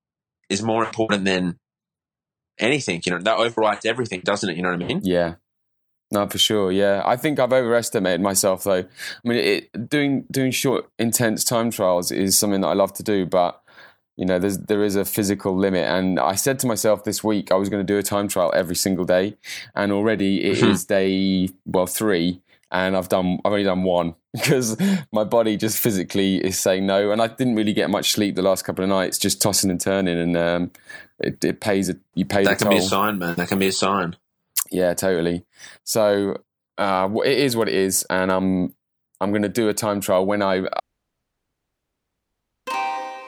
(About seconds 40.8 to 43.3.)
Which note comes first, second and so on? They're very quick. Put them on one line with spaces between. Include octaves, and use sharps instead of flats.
C5 D#4 G4